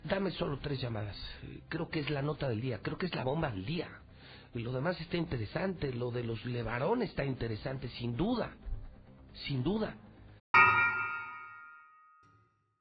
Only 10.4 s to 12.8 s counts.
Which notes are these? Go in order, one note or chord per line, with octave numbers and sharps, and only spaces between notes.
D#6 F6 A#6 C#7 D7 E7